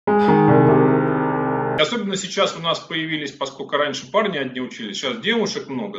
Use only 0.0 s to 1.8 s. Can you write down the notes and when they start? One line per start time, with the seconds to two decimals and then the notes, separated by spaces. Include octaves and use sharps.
0.07 G#3
0.28 D#3
0.48 C2
0.68 C3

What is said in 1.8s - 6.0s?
Особенно сейчас у нас появились, поскольку раньше парни одни учились, сейчас девушек много.